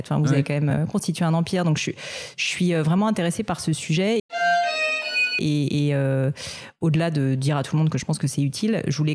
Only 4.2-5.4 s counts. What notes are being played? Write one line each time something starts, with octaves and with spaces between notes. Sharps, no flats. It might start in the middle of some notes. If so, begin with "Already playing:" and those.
F5 G6
D#5 E7
F#6 D#7